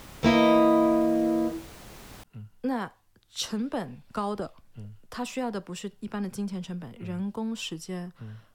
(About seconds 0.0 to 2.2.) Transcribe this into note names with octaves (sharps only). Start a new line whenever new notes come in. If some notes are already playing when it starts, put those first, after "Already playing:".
E3 A#3 E4 D#5